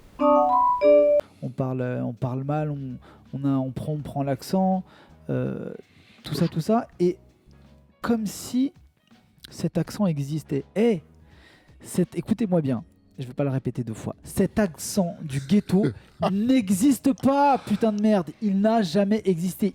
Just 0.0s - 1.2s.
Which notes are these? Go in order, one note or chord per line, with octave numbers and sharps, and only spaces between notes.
C4 D4 D5 A5 C#6 D#6
F#5
B5 C6
D4 G#4 D5
D5